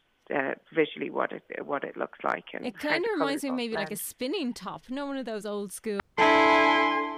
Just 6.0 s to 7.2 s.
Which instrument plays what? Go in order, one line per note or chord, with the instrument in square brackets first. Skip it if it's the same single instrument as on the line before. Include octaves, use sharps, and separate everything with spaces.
[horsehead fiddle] D4 G#5 [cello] E4 [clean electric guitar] A4 [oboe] C6